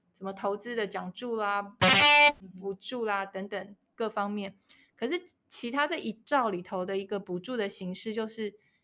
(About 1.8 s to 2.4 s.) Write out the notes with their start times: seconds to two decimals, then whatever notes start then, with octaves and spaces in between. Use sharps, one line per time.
1.83 F#3
1.89 C4
1.95 G3
2.00 D4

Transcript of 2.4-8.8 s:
补助啦等等各方面，可是其他这一兆里头的一个补助的形式就是。